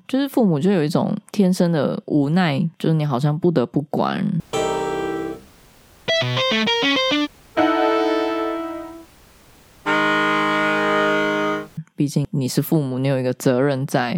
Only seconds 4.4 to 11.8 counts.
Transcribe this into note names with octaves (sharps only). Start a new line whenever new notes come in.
C2 E3 D#4 G4 A4 G5
E5
B2
C5
A3
A#4
C#4
C5
D4
D#4 E4 A4 F#5
D#3 G#3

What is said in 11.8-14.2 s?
毕竟你是父母，你有一个责任在。